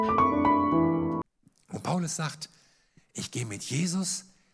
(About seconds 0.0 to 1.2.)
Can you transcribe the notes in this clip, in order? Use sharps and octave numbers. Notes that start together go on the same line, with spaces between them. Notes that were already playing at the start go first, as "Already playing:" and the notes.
Already playing: A3 B5
D6
C#6
D4
B5
E3